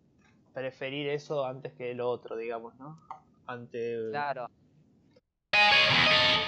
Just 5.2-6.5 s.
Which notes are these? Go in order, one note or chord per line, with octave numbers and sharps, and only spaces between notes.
D#5 G#5
C#5 D#5
E2 C3
A4 D#5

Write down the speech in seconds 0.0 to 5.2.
preferir eso antes que lo otro, digamos, ¿no? Ante Claro,